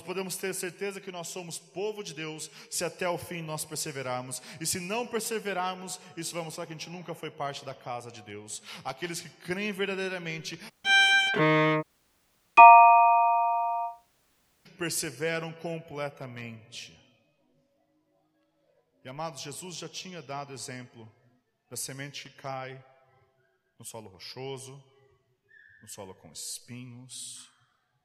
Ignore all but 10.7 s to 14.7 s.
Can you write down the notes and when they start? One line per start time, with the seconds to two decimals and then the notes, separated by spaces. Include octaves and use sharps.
10.86 G5
11.37 D#3
12.57 F5 A#5 D6 D#7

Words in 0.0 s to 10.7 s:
podemos ter certeza que nós somos povo de Deus se até o fim nós perseverarmos. E se não perseverarmos, isso vai mostrar que a gente nunca foi parte da casa de Deus. Aqueles que creem verdadeiramente